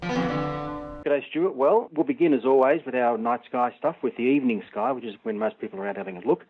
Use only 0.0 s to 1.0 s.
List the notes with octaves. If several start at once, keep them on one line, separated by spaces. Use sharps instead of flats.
F3
B3
F2
E3
D3